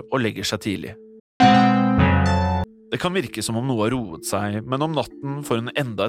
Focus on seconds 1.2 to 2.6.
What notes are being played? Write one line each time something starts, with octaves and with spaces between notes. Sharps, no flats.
B2 G#3 C4 F#5
G5
F2 C#3 F#3
A5